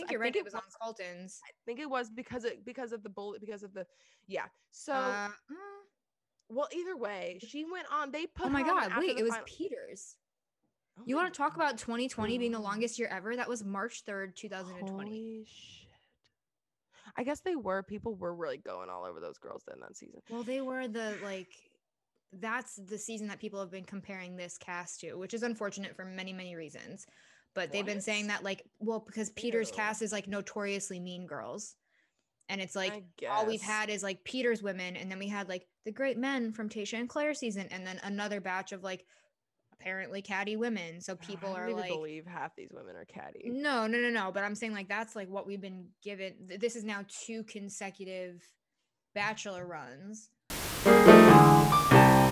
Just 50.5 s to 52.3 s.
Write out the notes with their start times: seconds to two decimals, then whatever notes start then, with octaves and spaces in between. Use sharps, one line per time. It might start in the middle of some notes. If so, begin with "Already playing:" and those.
50.86 G3 A#3 G#4
51.06 F3 G3 A3 D#4
51.28 D3 E3 G#3 D#6
51.72 D6
51.91 C2 G4 A5